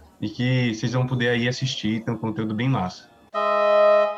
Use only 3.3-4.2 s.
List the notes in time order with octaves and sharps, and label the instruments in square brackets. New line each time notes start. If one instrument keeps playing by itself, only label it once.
[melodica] G#3 D#5 E5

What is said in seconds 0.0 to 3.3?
e que vocês vão poder aí assistir, tem um conteúdo bem massa.